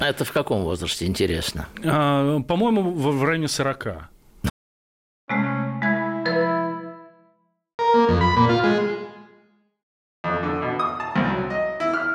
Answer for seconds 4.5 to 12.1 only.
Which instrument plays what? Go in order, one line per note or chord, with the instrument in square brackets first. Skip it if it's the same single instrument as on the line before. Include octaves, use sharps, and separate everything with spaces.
[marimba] C3 G#3 A3 [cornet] C#4
[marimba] G#3 G#6 [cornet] E4
[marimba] F3 B4 A6 [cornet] E4
[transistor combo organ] A#4
A#3
F2
B5
A#2
F4
G#3
[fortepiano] F2
D3
B2
D#6
A5
C2
F#3
D#5
E4
F6